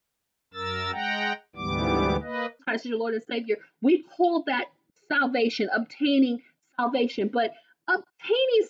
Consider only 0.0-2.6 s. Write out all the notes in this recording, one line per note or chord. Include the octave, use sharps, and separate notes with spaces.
F#2 A#4 E6 A6
G#3 F#5 G5 A#5
D2 G#2 E3 G3 B3 D6
A#3 B4 D#5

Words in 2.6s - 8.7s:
Christ is your Lord and Savior, we call that salvation, obtaining salvation. But obtaining